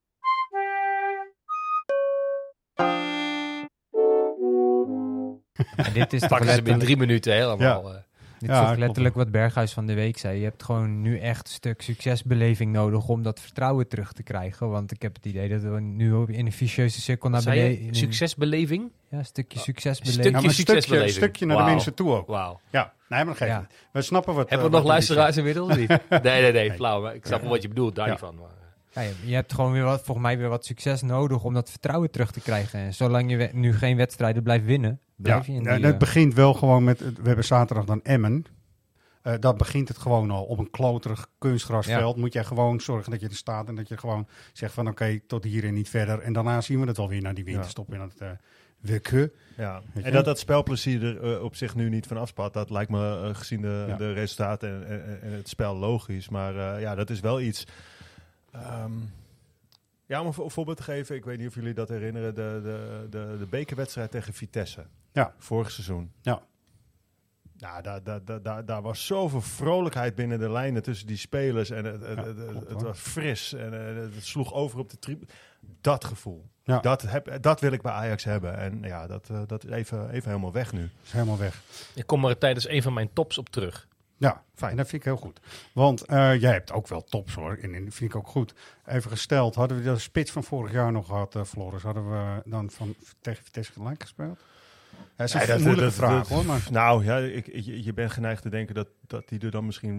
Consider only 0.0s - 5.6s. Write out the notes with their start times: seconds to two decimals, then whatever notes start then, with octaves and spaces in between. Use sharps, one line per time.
0.23 C6
0.50 G4
1.49 D#6
1.89 C#5
2.79 F3 D4 F5 G5 D#6
3.94 C#4 D#4 F#4 A4
4.39 B3 F#4
4.84 G#2 C4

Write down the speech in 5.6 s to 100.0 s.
En dit is Pakken ze binnen drie minuten helemaal. Ja. Dit ja, is letterlijk wat Berghuis van de week zei. Je hebt gewoon nu echt een stuk succesbeleving nodig om dat vertrouwen terug te krijgen. Want ik heb het idee dat we nu in een vicieuze cirkel naar beneden... Succesbeleving? Ja, een stukje succesbeleving. Stukje, ja, een succesbeleving. Stukje, stukje naar wow. de mensen toe ook. Wauw. Ja, nee, maar geef ja. We snappen wat... Hebben uh, we nog luisteraars inmiddels? niet? nee, nee, nee, flauw. Maar ik snap wel wat je bedoelt, daar niet van. Maar. Ja, je hebt gewoon weer wat, volgens mij weer wat succes nodig om dat vertrouwen terug te krijgen. En zolang je nu geen wedstrijden blijft winnen, blijf ja, je in die, die, Het begint wel gewoon met... We hebben zaterdag dan Emmen. Uh, dan begint het gewoon al. Op een kloterig kunstgrasveld ja. moet jij gewoon zorgen dat je er staat. En dat je gewoon zegt van oké, okay, tot hier en niet verder. En daarna zien we het alweer naar die winterstop. En dat uh, weke. Ja. En dat dat spelplezier er uh, op zich nu niet van afspat. Dat lijkt me gezien de, ja. de resultaten en, en, en, het spel logisch. Maar ja, dat is wel iets... Um, ja, om een voorbeeld te geven. Ik weet niet of jullie dat herinneren. De, de, de, de bekerwedstrijd tegen Vitesse. Ja. Vorig seizoen. Ja. Nou, daar, daar, daar, daar, daar was zoveel vrolijkheid binnen de lijnen tussen die spelers. En het, ja, het, klopt, het was fris en het sloeg over op de tribune. Dat gevoel. Ja. Dat, heb, dat wil ik bij Ajax hebben. En ja, dat, dat is even, even helemaal weg nu. is helemaal weg. Ik kom er tijdens een van mijn tops op terug. Ja, fijn. Dat vind ik heel goed. Want uh, jij hebt ook wel tops hoor. En, en dat vind ik ook goed. Even gesteld, hadden we de spits van vorig jaar nog gehad, uh, Floris? Hadden we dan van, tegen Vitesse gelijk gespeeld? Dat is een nee, dat, moeilijke dat, vraag dat, hoor. Maar... Nou ja, ik, je, je bent geneigd te denken dat, dat die er dan misschien